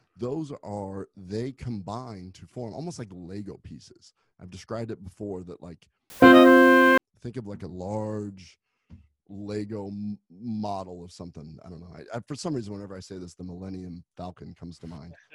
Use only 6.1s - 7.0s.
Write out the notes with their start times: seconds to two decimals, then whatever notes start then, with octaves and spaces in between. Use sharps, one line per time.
6.22 C4 F4 C5
6.34 D#5
6.45 C5